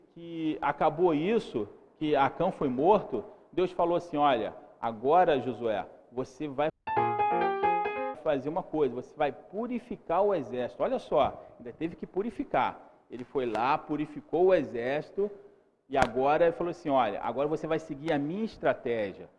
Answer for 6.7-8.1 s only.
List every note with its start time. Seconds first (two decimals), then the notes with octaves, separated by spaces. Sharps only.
6.87 A5
6.96 A#2 G#4 G#5
7.19 G#4 G#5
7.31 F3 A#3
7.41 G4 G5
7.62 F3 G#4 G#5
7.85 G#4 G#5
7.96 C4